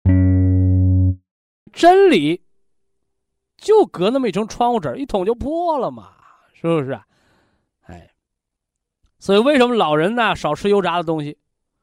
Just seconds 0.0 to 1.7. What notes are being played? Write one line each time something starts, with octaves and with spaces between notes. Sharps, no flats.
F#2 C#4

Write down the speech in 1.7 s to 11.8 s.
真理就隔那么一层窗户纸，一捅就破了嘛？是不是啊？哎，所以为什么老人呢少吃油炸的东西？